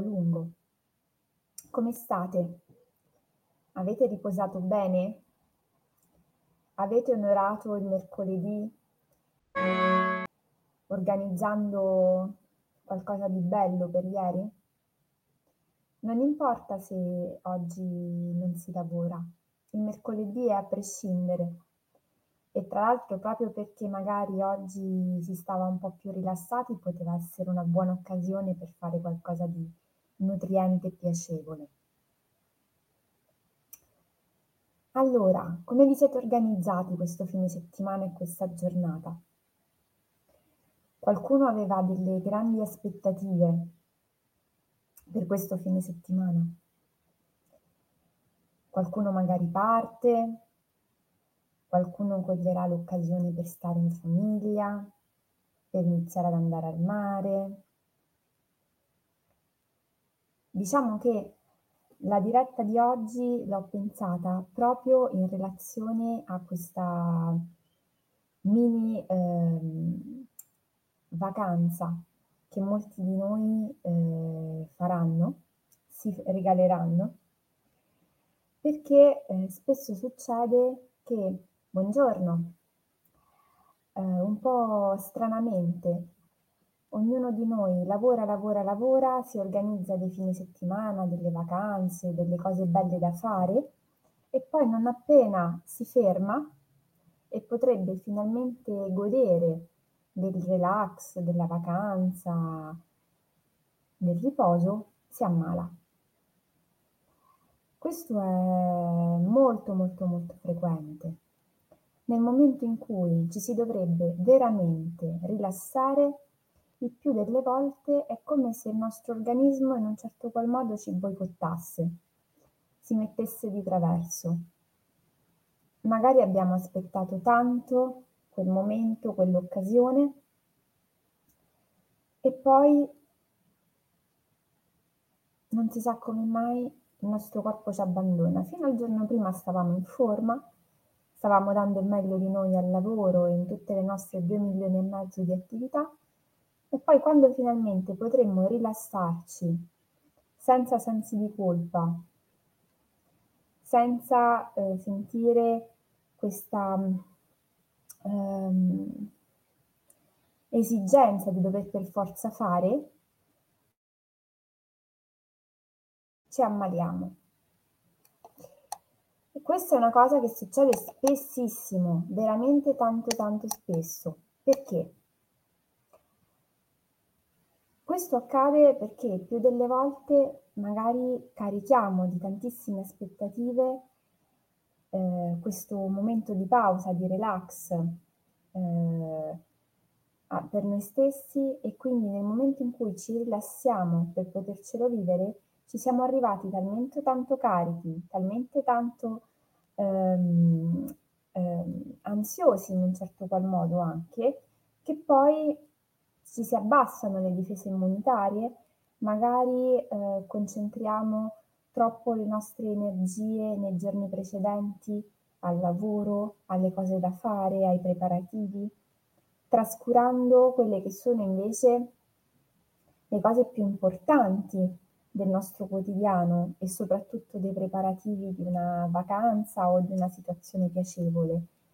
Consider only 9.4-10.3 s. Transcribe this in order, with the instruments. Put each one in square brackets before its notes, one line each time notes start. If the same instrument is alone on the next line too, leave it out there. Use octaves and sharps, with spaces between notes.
[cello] F#3 A3 [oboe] C#5